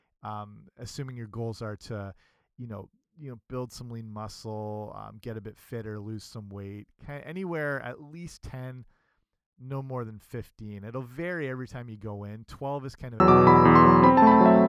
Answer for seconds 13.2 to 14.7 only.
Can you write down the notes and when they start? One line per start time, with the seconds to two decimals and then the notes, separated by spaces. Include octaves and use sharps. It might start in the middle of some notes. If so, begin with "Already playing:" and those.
Already playing: E2 F#3 E6
13.28 B2 D6
13.46 E2 B5
13.65 E2
13.75 C6
13.85 F#3
14.03 C4 B5
14.17 A5
14.22 A3 B5
14.32 A5
14.41 F#3
14.46 E5